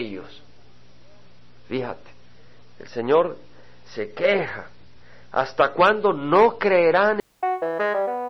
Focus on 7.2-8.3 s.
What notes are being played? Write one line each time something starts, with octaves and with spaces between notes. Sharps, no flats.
F#4
E3
G#3
G3
B3